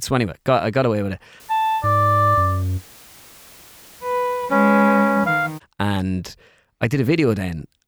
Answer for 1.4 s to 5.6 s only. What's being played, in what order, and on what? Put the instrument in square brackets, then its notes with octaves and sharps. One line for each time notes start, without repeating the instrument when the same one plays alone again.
[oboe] A5
[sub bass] G#2 [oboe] D5
[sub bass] F#2
[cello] B4
[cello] G#3 B4 [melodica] C#4
[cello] D#3 [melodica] F5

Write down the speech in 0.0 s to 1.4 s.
So anyway, got, I got away with it,